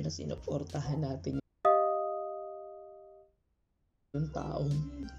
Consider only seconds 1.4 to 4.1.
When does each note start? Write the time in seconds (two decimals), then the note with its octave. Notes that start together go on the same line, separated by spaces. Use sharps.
1.65 G4 D#5 F5 D#6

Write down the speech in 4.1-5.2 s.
yung taong